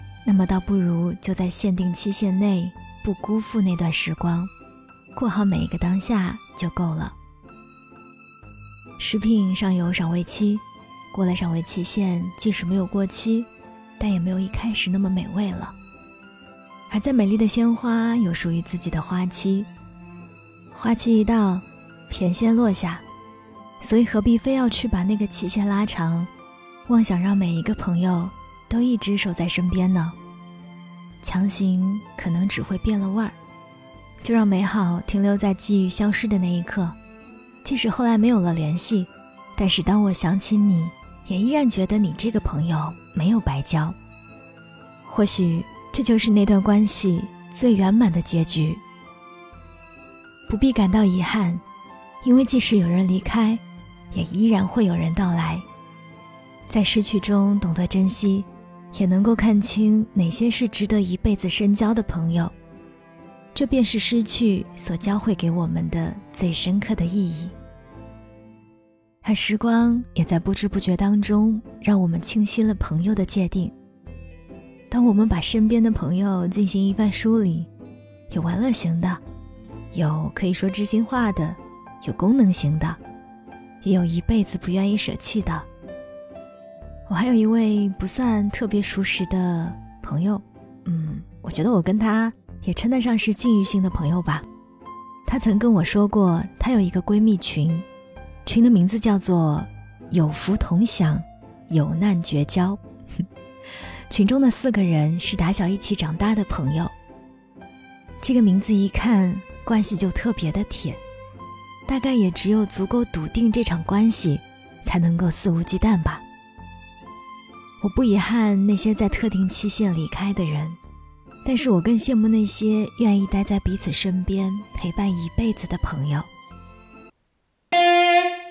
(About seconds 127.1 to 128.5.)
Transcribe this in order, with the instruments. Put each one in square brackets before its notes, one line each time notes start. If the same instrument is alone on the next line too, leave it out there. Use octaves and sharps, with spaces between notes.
[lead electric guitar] F4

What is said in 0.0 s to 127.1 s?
那么倒不如就在限定期限内，不辜负那段时光，过好每一个当下就够了。食品上有赏味期，过了赏味期限，即使没有过期，但也没有一开始那么美味了。而再美丽的鲜花有属于自己的花期，花期一到，便先落下，所以何必非要去把那个期限拉长？妄想让每一个朋友都一直守在身边呢，强行可能只会变了味儿。就让美好停留在记忆消失的那一刻，即使后来没有了联系，但是当我想起你，也依然觉得你这个朋友没有白交。或许这就是那段关系最圆满的结局。不必感到遗憾，因为即使有人离开，也依然会有人到来。在失去中懂得珍惜，也能够看清哪些是值得一辈子深交的朋友。这便是失去所教会给我们的最深刻的意义，而时光也在不知不觉当中让我们清晰了朋友的界定。当我们把身边的朋友进行一番梳理，有玩乐型的，有可以说知心话的，有功能型的，也有一辈子不愿意舍弃的。我还有一位不算特别熟识的朋友，嗯，我觉得我跟他。也称得上是境遇性的朋友吧。她曾跟我说过，她有一个闺蜜群，群的名字叫做“有福同享，有难绝交”。群中的四个人是打小一起长大的朋友。这个名字一看，关系就特别的铁。大概也只有足够笃定这场关系，才能够肆无忌惮吧。我不遗憾那些在特定期限离开的人。但是我更羡慕那些愿意待在彼此身边陪伴一辈子的朋友。